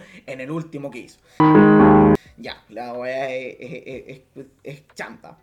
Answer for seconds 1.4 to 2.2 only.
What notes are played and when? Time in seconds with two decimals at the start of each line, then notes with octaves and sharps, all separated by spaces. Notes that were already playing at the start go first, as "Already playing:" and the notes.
Already playing: D#3 B5
1.55 G#3
1.79 D#2